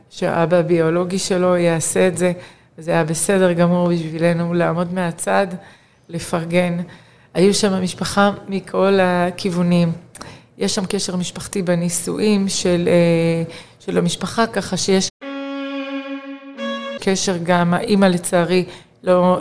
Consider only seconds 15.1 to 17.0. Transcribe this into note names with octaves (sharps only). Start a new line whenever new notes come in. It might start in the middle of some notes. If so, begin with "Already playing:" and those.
C#4
A#3 C#5